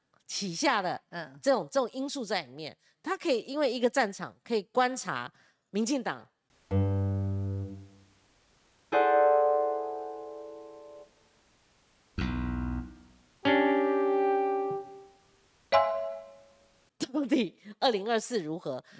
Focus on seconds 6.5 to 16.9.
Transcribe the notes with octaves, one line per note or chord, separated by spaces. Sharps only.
G2
E4 G#4 A4 C5 D5 F#5
B1 E2
C#4 D4 G4
C#5 E5 F5 G#5 C6 E6